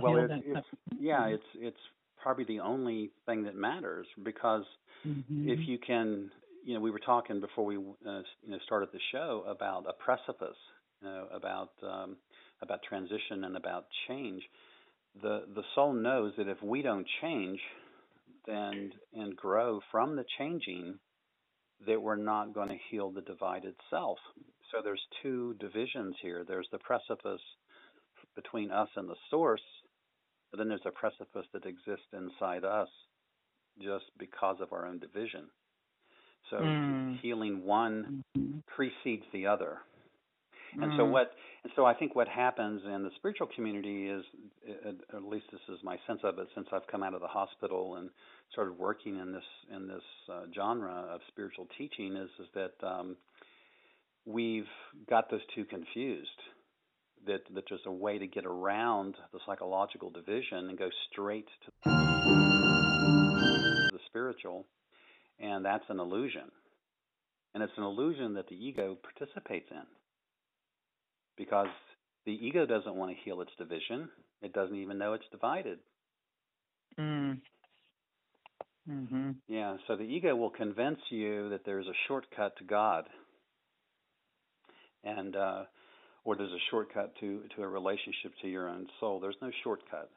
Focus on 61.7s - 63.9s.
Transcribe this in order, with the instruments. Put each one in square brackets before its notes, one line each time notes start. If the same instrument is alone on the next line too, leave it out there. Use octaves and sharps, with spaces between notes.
[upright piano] D#2 [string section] F6
[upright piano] D#3 G3 D4
D#2
D#3 G3 D4
[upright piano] C2 [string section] G6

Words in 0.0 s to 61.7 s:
well, it, it's, yeah, it's it's probably the only thing that matters because mm-hmm. if you can you know, we were talking before we uh, you know started the show about a precipice, you know, about um, about transition and about change. The the soul knows that if we don't change, then and grow from the changing, that we're not going to heal the divided self. So there's two divisions here. There's the precipice between us and the source, but then there's a precipice that exists inside us just because of our own division. So mm. healing one mm-hmm. precedes the other. And mm. so what and so I think what happens in the spiritual community is at least this is my sense of it since I've come out of the hospital and started working in this in this uh, genre of spiritual teaching is is that um, we've got those two confused that that there's a way to get around the psychological division and go straight to